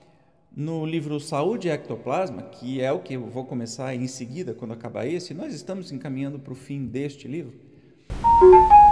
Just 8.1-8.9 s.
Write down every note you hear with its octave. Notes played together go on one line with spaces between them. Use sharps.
A#5
F#4
A5
G#5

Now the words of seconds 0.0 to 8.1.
no livro Saúde e Ectoplasma, que é o que eu vou começar em seguida, quando acabar esse, nós estamos encaminhando para o fim deste livro.